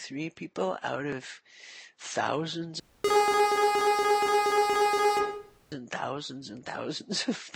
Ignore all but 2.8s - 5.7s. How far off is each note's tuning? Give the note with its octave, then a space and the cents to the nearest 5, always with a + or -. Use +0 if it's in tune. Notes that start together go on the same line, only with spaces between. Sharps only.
G#4 -10